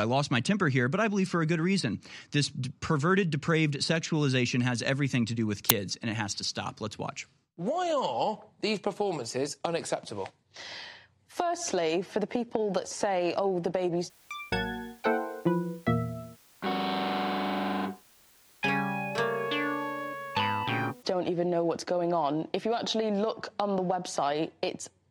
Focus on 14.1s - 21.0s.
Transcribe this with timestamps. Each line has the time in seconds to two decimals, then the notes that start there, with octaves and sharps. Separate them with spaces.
14.31 D6
14.52 A1 F#3 A#3 F#5 A5 G#6
15.04 A#3 E4 A4 C5 F#5 G5
15.45 E3 F3 B4
15.87 E2 A#2 A#3 E5
16.63 G2 F#4
18.64 C#3 G3 C#4 G#5
19.15 A3 A#3 C#5
19.51 D4
20.36 G#2 B3 A5 B5
20.67 D2 A#2 C#3 G5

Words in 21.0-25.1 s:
don't even know what's going on, if you actually look on the website, it's